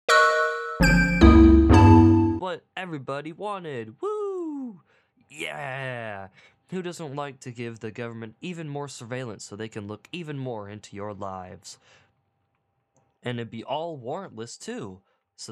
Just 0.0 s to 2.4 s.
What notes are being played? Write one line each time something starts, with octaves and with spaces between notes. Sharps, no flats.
A#4 D#5 C#6 E6 F#6
G1 F3 C#4 G6 D7
C#2 F#2 A#3 E4 D#6
E2 G2 B3 D4 E4 A5